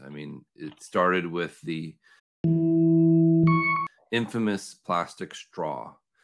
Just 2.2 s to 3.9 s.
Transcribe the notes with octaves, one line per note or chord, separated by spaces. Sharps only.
E3
C#6